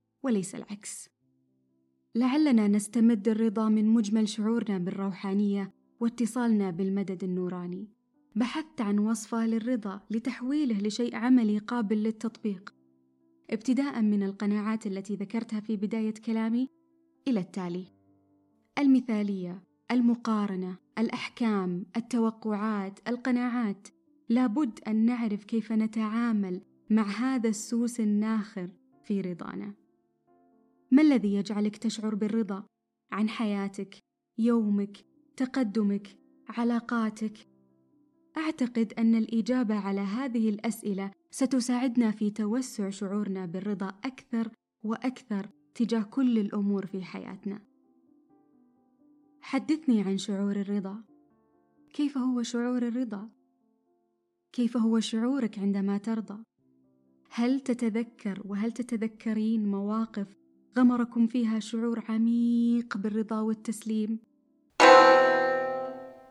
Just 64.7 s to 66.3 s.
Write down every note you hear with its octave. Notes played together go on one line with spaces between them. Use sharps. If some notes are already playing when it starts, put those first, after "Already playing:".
B2 E3 C4